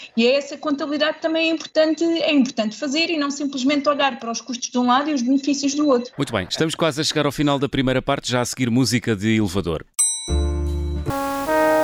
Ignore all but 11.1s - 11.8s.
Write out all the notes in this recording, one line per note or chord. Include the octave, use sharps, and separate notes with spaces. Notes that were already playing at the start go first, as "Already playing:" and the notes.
Already playing: C#4
D#3 C#4 D#4 A#4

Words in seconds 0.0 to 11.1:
E é essa contabilidade também é importante, é importante fazer e não simplesmente olhar para os custos de um lado e os benefícios do outro. Muito bem, estamos quase a chegar ao final da primeira parte, já a seguir música de elevador.